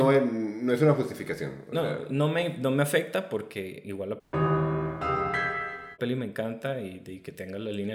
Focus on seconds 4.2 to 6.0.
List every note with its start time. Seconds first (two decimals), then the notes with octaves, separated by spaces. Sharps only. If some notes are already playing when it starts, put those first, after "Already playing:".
4.33 D#1 G#1 E3 C#5 D#6
5.01 F1 C#2 G4 F5 D#6 E6
5.34 E6 G6 G#6 B6 C7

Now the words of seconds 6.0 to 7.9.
peli me encanta y, y que tenga la línea